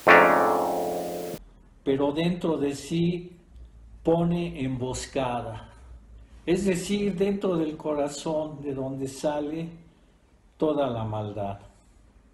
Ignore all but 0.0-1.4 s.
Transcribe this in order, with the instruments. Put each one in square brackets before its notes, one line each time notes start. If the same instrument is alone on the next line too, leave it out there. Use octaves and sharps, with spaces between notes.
[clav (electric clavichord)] F2 G#2 A3 C#4 D4 A#5